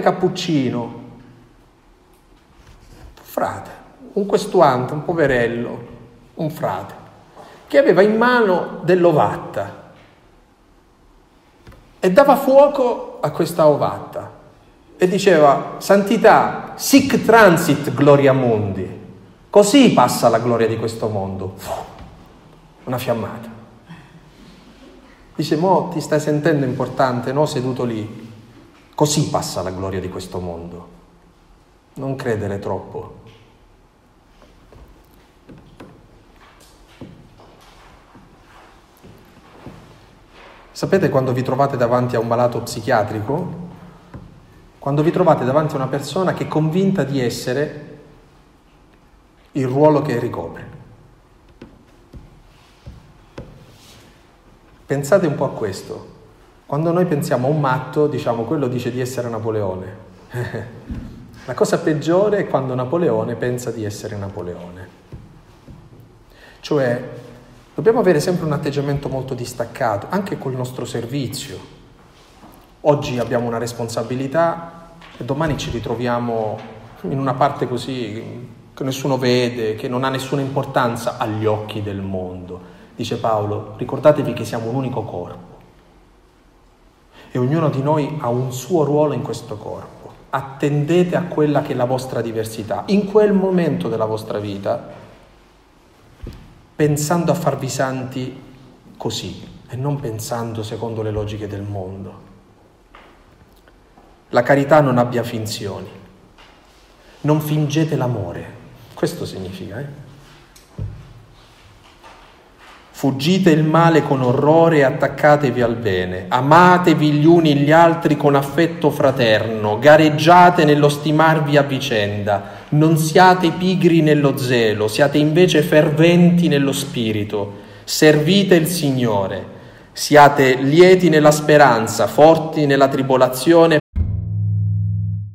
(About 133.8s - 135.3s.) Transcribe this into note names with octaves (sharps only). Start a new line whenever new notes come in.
E2 G#2